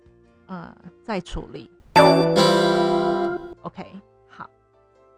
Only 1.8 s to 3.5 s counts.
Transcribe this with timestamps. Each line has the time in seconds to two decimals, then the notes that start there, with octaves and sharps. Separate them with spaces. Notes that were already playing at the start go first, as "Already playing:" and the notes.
1.96 E3 C#4 F#4 D5 A5 D6
2.36 G3 C4 E4 F4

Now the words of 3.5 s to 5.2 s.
OK，好。